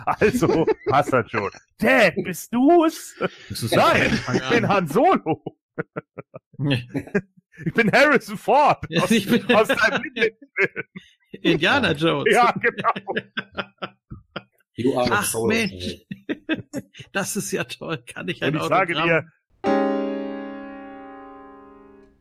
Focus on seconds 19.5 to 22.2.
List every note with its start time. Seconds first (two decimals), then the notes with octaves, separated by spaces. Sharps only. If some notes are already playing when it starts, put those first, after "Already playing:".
19.64 G#3 C#4 D#4 G4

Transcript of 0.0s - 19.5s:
Also passt das schon. Dad, bist du's? Das ist Nein, ich bin Han Solo. Ich bin Harrison Ford aus, ich bin- aus deinem Lieblingsfilm. Indiana Jones. Ja, genau. You are Ach, Solo. Mensch. Das ist ja toll. Kann ich ein Und ich sage Autogramm?